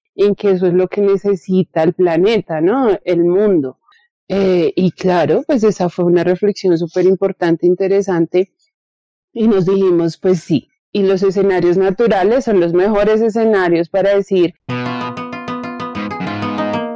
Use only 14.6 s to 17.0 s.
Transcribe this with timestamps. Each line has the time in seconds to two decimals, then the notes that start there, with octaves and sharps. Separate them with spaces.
14.69 B2 B3
14.86 F4
15.01 B3
15.17 B3
15.32 F4
15.48 B3
15.63 F4
15.80 B3
15.95 G#2 B3
16.11 G#4
16.20 F#2
16.26 G#2 F4
16.42 B3
16.58 D#4
16.73 A#3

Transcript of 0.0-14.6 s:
en que eso es lo que necesita el planeta, ¿no? El mundo. Eh, y claro, pues esa fue una reflexión súper importante, interesante. Y nos dijimos, pues sí, y los escenarios naturales son los mejores escenarios para decir